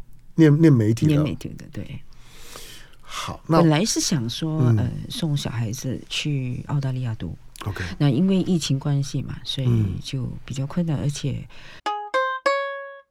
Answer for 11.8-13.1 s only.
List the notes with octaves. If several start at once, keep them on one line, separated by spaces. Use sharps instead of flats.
G#4
C5
C#5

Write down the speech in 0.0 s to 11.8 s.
念念媒体的。念媒体的，对。好，那本来是想说，嗯、呃，送小孩子去澳大利亚读。OK，那因为疫情关系嘛，所以 就比较困难，而且，